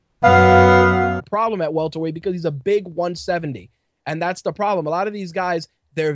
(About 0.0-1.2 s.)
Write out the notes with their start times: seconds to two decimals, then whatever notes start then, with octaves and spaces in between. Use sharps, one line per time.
0.23 F#2 B3 F5